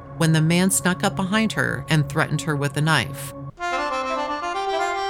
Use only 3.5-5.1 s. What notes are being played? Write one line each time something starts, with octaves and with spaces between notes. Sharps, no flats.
F4
C4
D4
C4
C4
E4
D4
D4
F4
G4
G4
E4
F4
G4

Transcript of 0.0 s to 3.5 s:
when the man snuck up behind her and threatened her with a knife.